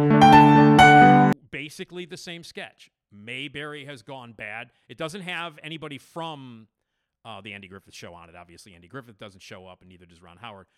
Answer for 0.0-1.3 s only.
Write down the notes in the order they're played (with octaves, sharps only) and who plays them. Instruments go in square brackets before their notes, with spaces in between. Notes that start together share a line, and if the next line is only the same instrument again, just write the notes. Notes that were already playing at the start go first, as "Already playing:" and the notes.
Already playing: [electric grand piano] D3
A3 D4
[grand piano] G5
[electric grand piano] D3 [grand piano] A5
[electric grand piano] A3 D4
[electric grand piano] D3 [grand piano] F#5
[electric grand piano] G3 B3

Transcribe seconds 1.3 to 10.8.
basically the same sketch. Mayberry has gone bad. It doesn't have anybody from uh, the Andy Griffith show on it. Obviously, Andy Griffith doesn't show up, and neither does Ron Howard.